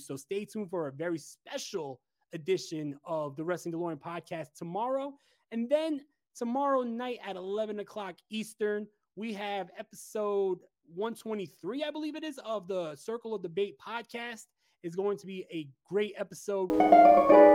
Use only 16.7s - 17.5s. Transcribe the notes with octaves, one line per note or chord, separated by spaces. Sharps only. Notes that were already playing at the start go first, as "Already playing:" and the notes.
Already playing: D#4 G#4 B4
F#5
F5
D5
C#5
D#4 G#4 B4 D5